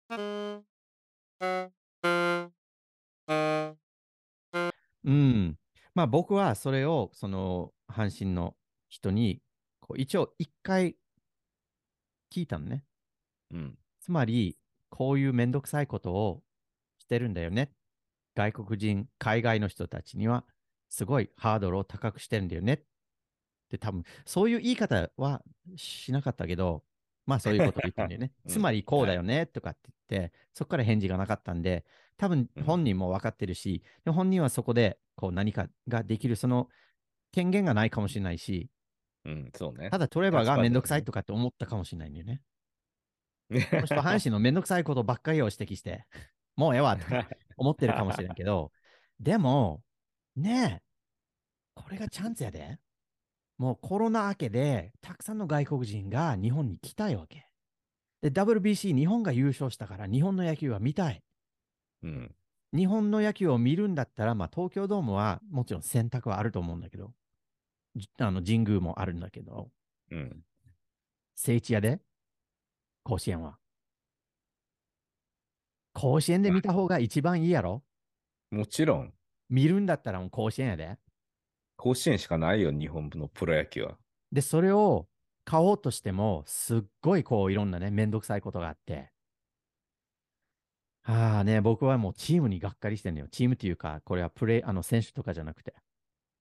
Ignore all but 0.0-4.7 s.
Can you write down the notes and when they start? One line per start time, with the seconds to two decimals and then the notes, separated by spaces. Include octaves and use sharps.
0.11 A#3
0.17 G#3
1.42 F#3
2.04 F3
3.29 D#3
4.54 F3